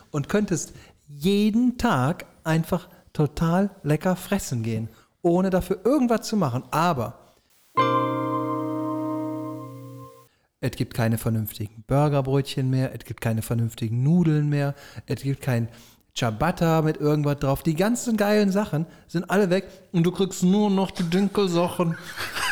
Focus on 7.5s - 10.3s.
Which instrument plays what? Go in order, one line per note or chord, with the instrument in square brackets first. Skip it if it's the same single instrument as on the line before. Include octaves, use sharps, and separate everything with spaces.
[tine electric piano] B2 C#4 [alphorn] D#4 [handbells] A#4 C5 D6 [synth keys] C6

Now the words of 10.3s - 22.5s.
es gibt keine vernünftigen Burgerbrötchen mehr, es gibt keine vernünftigen Nudeln mehr, es gibt kein Ciabatta mit irgendwas drauf. Die ganzen geilen Sachen sind alle weg und du kriegst nur noch die Dinkelsachen.